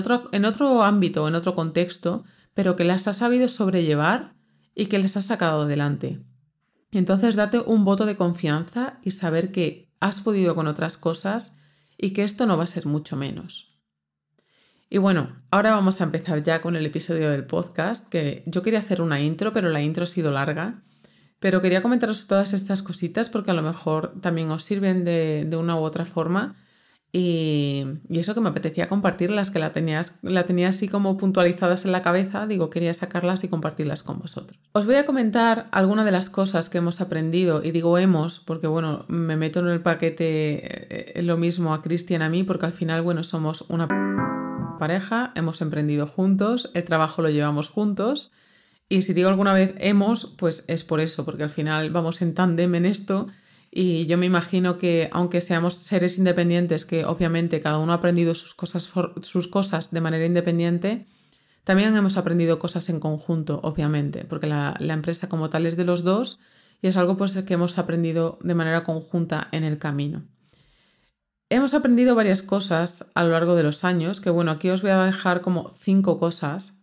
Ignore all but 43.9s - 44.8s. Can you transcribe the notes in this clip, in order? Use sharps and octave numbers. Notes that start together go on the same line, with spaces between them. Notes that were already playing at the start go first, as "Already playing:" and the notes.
Already playing: G3 B3 D4 F#4 B4
E3 G#3 C4
E3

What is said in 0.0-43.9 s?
otro, en otro ámbito, en otro contexto, pero que las has sabido sobrellevar y que les has sacado adelante. Entonces date un voto de confianza y saber que has podido con otras cosas y que esto no va a ser mucho menos. Y bueno, ahora vamos a empezar ya con el episodio del podcast, que yo quería hacer una intro, pero la intro ha sido larga. Pero quería comentaros todas estas cositas porque a lo mejor también os sirven de, una u otra forma Y, eso que me apetecía compartirlas, que la, tenías, la tenía así como puntualizadas en la cabeza, digo, quería sacarlas y compartirlas con vosotros. Os voy a comentar algunas de las cosas que hemos aprendido, y digo hemos, porque bueno, me meto en el paquete eh, lo mismo a Cristian a mí, porque al final, bueno, somos una